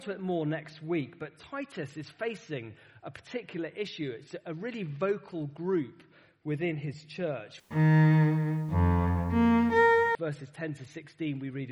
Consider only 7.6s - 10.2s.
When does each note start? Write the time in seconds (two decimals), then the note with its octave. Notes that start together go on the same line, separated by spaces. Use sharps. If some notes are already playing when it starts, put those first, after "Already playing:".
7.72 D#3
8.71 F2
9.32 A#3
9.73 A#4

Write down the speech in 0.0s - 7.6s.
to it more next week, but Titus is facing a particular issue. It's a really vocal group within his church.